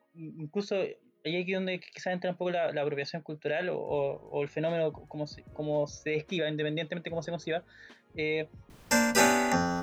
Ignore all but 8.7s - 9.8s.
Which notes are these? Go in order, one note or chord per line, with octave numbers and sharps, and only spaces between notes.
A#3 D4 C5
B3 C#4 D4 E4 G4 B4
F2